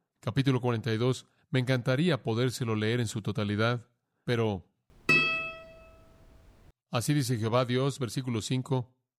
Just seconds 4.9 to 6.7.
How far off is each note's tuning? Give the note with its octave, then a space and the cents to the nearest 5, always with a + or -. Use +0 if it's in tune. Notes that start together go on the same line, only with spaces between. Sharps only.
E5 -20